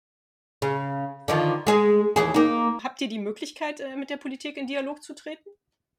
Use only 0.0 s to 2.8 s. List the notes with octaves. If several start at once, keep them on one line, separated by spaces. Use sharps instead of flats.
C#3
D3 D#3 F3
G#3 G#4
D#2 E3 G#4
A#3 D#4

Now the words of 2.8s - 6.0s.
Habt ihr die Möglichkeit, äh, mit der Politik in Dialog zu treten?